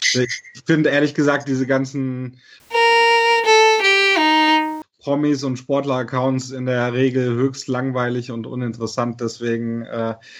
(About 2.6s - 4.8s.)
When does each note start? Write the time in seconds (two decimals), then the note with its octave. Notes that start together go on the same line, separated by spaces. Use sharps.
2.73 A#4
3.46 A4
3.82 G4
4.18 D#4